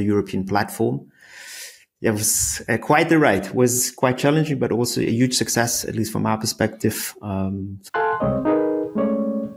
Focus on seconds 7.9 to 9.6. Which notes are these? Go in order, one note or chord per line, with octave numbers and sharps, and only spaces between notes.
A4 F5 G#5 A5 C6 F#6
C2 G#3 C4 C#5 D#5
D#4 G#4 A#4 B4
G#3 A3 C#4 C#5 D5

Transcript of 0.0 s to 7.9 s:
European platform. It was uh, quite the ride. It was quite challenging, but also a huge success, at least from our perspective. Um,